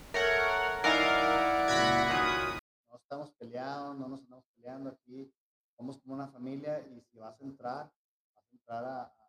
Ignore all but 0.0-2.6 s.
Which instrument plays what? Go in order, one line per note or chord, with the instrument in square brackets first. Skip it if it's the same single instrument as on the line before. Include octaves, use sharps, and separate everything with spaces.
[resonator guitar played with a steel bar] A3 [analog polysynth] A#4 C#5 F#5
[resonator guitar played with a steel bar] F#2 D#4 G#5 [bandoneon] E4 D5 F#5 [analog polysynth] A#4 F5
[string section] C#2 A#2 A#6 [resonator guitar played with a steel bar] F#3 [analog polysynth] B5 F#6 G#6
[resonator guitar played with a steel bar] A#2 D#3 F#3 [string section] D#6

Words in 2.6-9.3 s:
no estamos peleados, no nos andamos peleando, aquí somos como una familia y si vas a entrar, vas a entrar a,